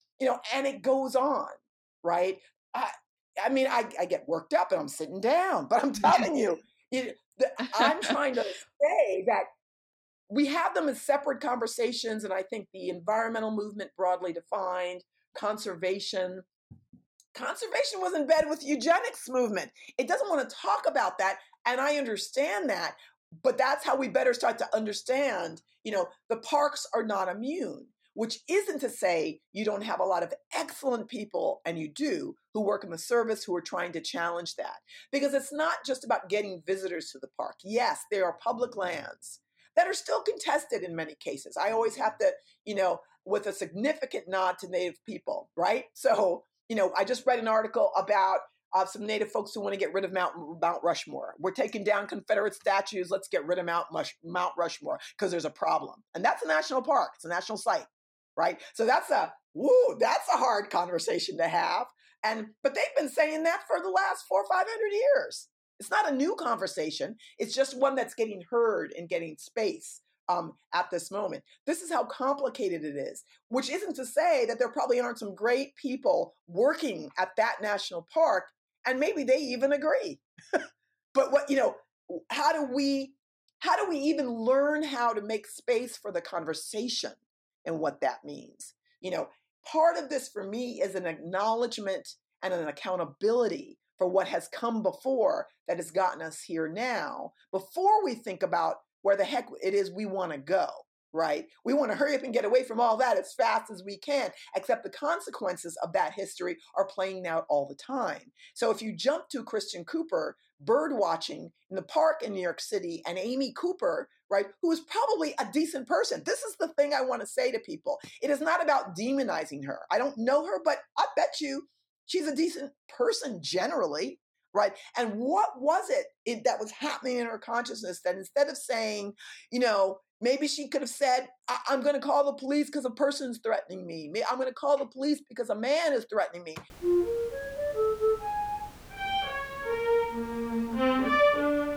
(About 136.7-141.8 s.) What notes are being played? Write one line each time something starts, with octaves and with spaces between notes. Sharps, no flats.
F4
A#4
C#5
D5
A4
A4
G#5
G5
C#5
A#4
A#3
C4
D5
D4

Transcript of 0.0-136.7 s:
you know, and it goes on, right? I, I mean, I, I get worked up and I'm sitting down, but I'm telling you, you the, I'm trying to say that we have them as separate conversations, and I think the environmental movement, broadly defined, conservation, conservation was in bed with eugenics movement. It doesn't want to talk about that, and I understand that, but that's how we better start to understand. You know, the parks are not immune. Which isn't to say you don't have a lot of excellent people, and you do, who work in the service who are trying to challenge that. Because it's not just about getting visitors to the park. Yes, there are public lands that are still contested in many cases. I always have to, you know, with a significant nod to Native people, right? So, you know, I just read an article about uh, some Native folks who want to get rid of Mount, Mount Rushmore. We're taking down Confederate statues. Let's get rid of Mount, Mush, Mount Rushmore because there's a problem. And that's a national park. It's a national site, right? So that's a woo. That's a hard conversation to have. And but they've been saying that for the last four or five hundred years. It's not a new conversation. It's just one that's getting heard and getting space um, at this moment. This is how complicated it is, which isn't to say that there probably aren't some great people working at that national park, and maybe they even agree. but what, you know, how do we how do we even learn how to make space for the conversation and what that means? You know, part of this for me is an acknowledgement and an accountability for what has come before that has gotten us here now before we think about where the heck it is we want to go, right? We want to hurry up and get away from all that as fast as we can, except the consequences of that history are playing out all the time. So if you jump to Christian Cooper bird watching in the park in New York City and Amy Cooper, right, who is probably a decent person. This is the thing I want to say to people. It is not about demonizing her. I don't know her, but I bet you she's a decent person generally right? And what was it, that was happening in her consciousness that instead of saying, you know, maybe she could have said, I- am going to call the police because a person's threatening me. I'm going to call the police because a man is threatening me.